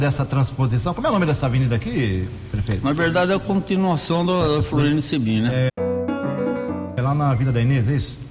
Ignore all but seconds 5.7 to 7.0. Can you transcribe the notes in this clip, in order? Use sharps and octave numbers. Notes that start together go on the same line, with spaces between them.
F#2 B3
C#4
C#3 G3
B3
C#4
B3
F#2 D4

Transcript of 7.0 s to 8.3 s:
É lá na Vila da Inês, é isso?